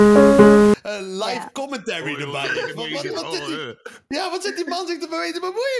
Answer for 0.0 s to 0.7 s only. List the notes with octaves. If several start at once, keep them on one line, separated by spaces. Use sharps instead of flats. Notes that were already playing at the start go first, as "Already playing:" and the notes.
Already playing: G#3
C#4
G#3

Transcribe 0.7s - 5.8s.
live Ja. commentary erbij is. Wat, wat, wat zit die, ja, wat zit die man zich te bewegen te bemoeien